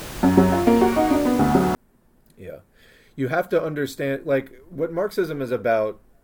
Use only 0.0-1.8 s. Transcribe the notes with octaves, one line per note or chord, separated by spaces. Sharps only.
F#2
F#3
F4
A#3
F#4
D#4
D4
B3
D2
F#3